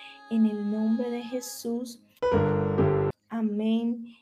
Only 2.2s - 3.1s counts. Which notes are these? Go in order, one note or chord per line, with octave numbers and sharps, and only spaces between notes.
B4
G1 G2 D3 A#4
G1 G2 D3 G4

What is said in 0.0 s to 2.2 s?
En el nombre de Jesús,